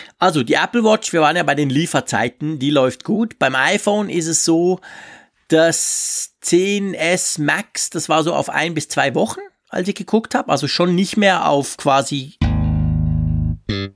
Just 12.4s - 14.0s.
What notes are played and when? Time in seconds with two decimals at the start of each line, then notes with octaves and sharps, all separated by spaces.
12.41 G#1 D#2
13.69 G2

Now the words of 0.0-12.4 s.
Also die Apple Watch, wir waren ja bei den Lieferzeiten, die läuft gut. Beim iPhone ist es so, das 10S Max, das war so auf ein bis zwei Wochen, als ich geguckt habe. Also schon nicht mehr auf quasi